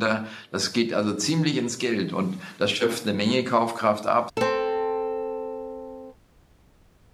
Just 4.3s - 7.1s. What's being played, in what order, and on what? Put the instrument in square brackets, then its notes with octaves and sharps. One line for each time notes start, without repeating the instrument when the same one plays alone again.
[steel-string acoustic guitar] C4 A4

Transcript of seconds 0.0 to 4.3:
Da, das geht also ziemlich ins Geld und das schöpft eine Menge Kaufkraft ab.